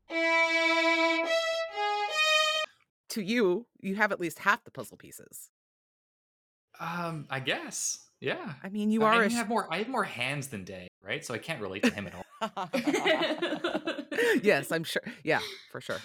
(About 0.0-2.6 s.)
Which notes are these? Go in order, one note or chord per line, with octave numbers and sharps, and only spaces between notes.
E4
E5
G#4
D#5